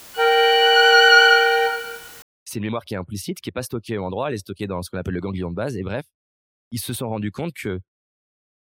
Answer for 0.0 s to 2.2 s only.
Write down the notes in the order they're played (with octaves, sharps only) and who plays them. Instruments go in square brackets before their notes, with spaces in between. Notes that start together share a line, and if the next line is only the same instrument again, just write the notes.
[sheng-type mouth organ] A#4 G5 [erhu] F#6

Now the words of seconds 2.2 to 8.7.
c'est une mémoire qui est implicite, qui est pas stockée au endroit, elle est stockée dans ce qu'on appelle le ganglion de base. Et bref, ils se sont rendus compte que